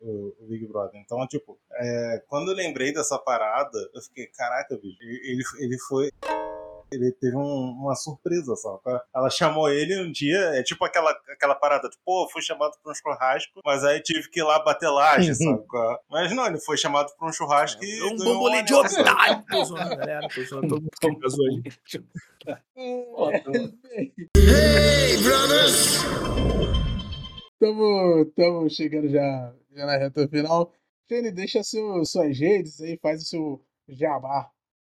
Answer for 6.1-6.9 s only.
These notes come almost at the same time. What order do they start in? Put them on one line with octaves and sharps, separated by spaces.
C#5 C5 D#4 A4